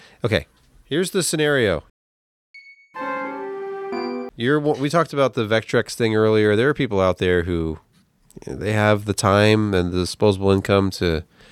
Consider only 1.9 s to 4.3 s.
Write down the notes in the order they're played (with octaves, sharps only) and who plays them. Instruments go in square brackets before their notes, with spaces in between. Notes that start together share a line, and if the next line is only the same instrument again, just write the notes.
[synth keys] C#7
[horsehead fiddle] C#4 C5 [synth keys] A5
[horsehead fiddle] G4
[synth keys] B3 F4 D7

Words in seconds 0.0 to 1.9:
okay. Here's the scenario.